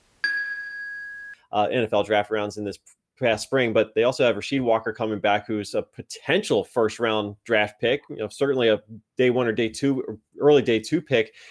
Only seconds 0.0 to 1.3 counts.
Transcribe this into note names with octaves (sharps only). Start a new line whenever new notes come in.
G#6